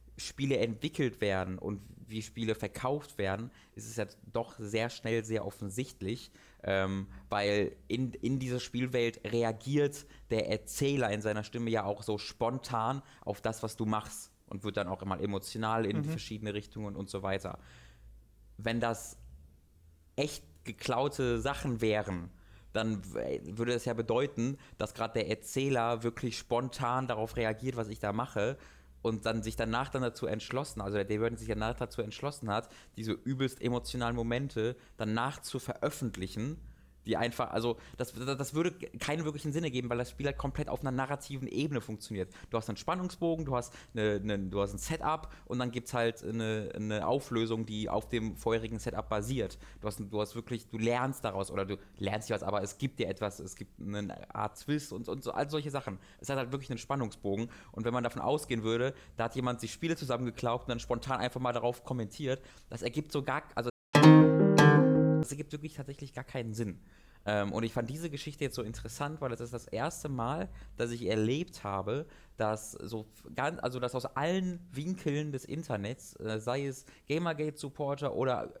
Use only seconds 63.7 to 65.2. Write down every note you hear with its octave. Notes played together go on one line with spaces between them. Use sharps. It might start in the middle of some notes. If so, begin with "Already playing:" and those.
D3
D#3 C4
D#3
G3
D3 D#3
C4
D#3